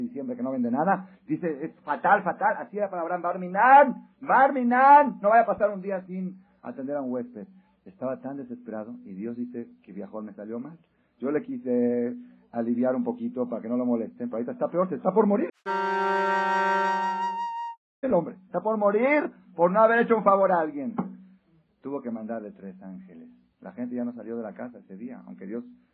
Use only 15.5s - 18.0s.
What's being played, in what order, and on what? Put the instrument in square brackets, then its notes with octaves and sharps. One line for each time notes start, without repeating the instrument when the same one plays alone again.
[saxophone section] F#3 G3 [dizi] A#5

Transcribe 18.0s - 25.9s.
el hombre. Está por morir por no haber hecho un favor a alguien. Tuvo que mandarle tres ángeles. La gente ya no salió de la casa ese día, aunque Dios